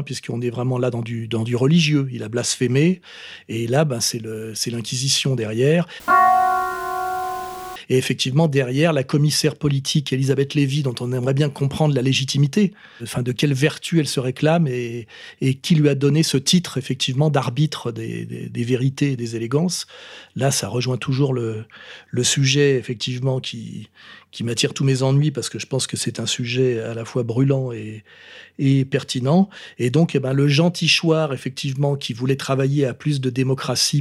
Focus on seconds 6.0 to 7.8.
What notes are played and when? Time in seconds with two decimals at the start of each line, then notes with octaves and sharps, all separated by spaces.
6.08 F4 F#4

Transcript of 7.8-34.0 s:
Et effectivement derrière la commissaire politique Elisabeth Lévy, dont on aimerait bien comprendre la légitimité, enfin de quelle vertu elle se réclame et et qui lui a donné ce titre effectivement d'arbitre des, des, des vérités et des élégances. Là, ça rejoint toujours le le sujet effectivement qui, qui m'attire tous mes ennuis parce que je pense que c'est un sujet à la fois brûlant et, et pertinent. Et donc, eh ben, le gentil chouard, effectivement, qui voulait travailler à plus de démocratie